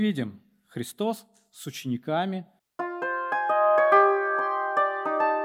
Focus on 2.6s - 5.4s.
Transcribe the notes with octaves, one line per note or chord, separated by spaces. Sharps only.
F4
C5
G#5
D#5
C#5
G4
C6
D5
D#4
A5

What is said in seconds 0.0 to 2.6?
видим, Христос с учениками